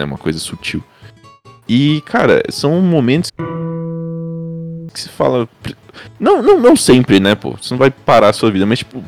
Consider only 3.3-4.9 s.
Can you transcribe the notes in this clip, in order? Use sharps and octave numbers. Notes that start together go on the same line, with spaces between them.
E3